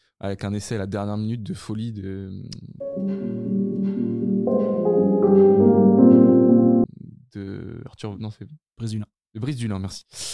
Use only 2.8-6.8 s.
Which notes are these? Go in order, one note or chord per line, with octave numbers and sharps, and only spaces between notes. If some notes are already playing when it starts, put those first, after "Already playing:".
Already playing: C#5
G3
A#2
G3
G3
A#2
G3
G#3 C5
F3
G#4
G2
G3 G4
G#2
A#3
G3
A#2 C4
A#2
A#2